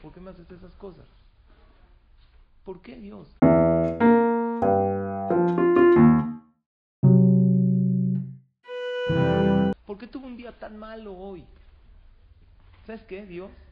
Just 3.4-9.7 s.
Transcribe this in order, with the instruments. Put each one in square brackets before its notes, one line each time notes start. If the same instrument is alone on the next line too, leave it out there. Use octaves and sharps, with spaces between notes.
[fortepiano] E2
A#3
G2
F3
F4
F4
D#2
[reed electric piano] C3 F#3
[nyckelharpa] B4
[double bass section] F2 C3 G3 [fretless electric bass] E3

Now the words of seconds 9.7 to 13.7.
¿Por qué tuve un día tan malo hoy? ¿Sabes qué, Dios?